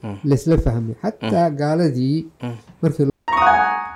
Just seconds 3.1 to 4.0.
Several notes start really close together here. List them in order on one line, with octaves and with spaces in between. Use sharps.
A#5 C#6 D#6 F#5 G#5